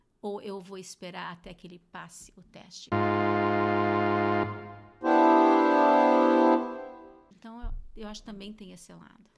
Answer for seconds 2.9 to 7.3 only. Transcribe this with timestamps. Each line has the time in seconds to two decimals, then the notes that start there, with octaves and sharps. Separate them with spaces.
2.92 G#2 F4
5.03 B3 D4 E4 G4 C5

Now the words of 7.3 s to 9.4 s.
Então, eu, eu acho que também tem esse lado.